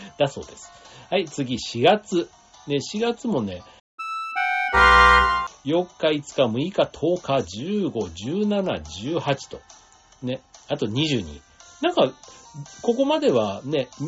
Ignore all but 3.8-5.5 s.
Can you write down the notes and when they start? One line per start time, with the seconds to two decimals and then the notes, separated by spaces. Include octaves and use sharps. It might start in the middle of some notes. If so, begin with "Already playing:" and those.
3.99 E6
4.36 F#5 G5
4.73 B1 G4 B4 F5 A#5 C6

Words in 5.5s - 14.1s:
4日、5日、6日、10日、15、17、18と。ね、あと22。なんか、ここまではね、